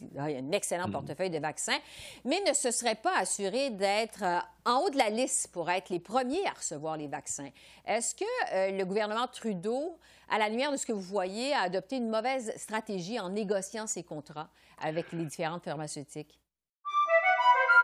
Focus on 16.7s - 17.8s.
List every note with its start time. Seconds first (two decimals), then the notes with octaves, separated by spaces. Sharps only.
16.86 D6
17.08 E5
17.22 F#5
17.38 B5
17.55 C5
17.67 F6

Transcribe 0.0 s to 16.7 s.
Il a un excellent mm. portefeuille de vaccins, mais ne se serait pas assuré d'être euh, en haut de la liste pour être les premiers à recevoir les vaccins. Est-ce que euh, le gouvernement Trudeau, à la lumière de ce que vous voyez, a adopté une mauvaise stratégie en négociant ces contrats avec les différentes pharmaceutiques?